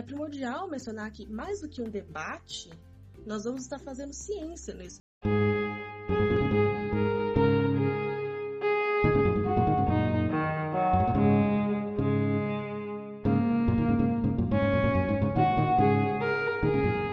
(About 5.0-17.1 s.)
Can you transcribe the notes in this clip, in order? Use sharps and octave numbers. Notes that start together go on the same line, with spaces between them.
G#2 G#4
F#2 G#4
G#2
F#2 A#2
G#2 C#3
G#2 G#4
G#2 A#4
G#2 C#3 A#4
G#4
G#4
A#2 D#3
G#2 C#3
F#2 A#2
G#2
G#2 F#4
F#2 A#2
A#2 D#3
G#2 C#3
F#2 A#2 D#4
D#3
F#3
F#2
G#2
A#2
G#2 C#3 G#3
G#2 C#3 G#3
G#2 C#3 A#3
F#2 A#2
A#2 D#3
G#2 C#3
G#2 C#3
G#2 C#3
F#2 A#2
G#2 C#4
G#2
F#2 A#2
F#2 A#2
F#2
G#2
G#2 C#3
A#2 D#3 F#4
A#2 D#3
G#2 C#3 G#4
A#4
A#2 D#3 G#4
G#2 C#3
F#2 A#2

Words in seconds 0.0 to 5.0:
primordial mencionar que, mais do que um debate, nós vamos estar fazendo ciência nesse